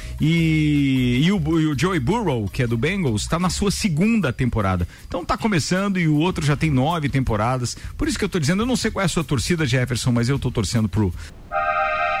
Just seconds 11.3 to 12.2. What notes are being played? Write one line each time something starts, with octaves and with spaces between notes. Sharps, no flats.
D#5 F5 G5 D#6 E6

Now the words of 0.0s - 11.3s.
E, e, o, e o Joey Burrow, que é do Bengals, está na sua segunda temporada. Então tá começando e o outro já tem nove temporadas. Por isso que eu tô dizendo, eu não sei qual é a sua torcida, Jefferson, mas eu tô torcendo pro.